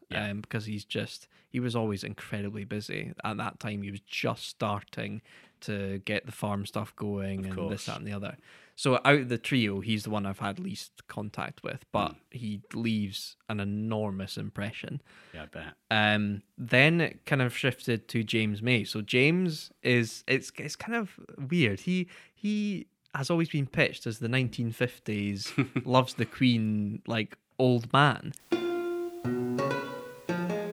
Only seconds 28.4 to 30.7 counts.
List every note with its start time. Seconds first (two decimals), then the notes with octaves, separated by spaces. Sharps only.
28.52 F4
29.25 B2
29.58 C#3
29.71 B4
30.29 F3
30.50 G#3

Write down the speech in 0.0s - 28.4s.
Yeah. Um, because he's just he was always incredibly busy. At that time, he was just starting to get the farm stuff going and course. this, that, and the other. So out of the trio, he's the one I've had least contact with, but he leaves an enormous impression. Yeah, I bet. Um, then it kind of shifted to James May. So James is it's it's kind of weird. He he has always been pitched as the 1950s loves the Queen like old man.